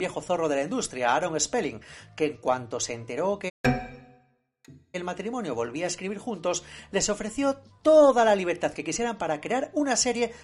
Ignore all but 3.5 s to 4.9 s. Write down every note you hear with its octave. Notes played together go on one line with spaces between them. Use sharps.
C3 B3 G5 D#6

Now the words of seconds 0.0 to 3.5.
viejo zorro de la industria, Aaron Spelling, que en cuanto se enteró que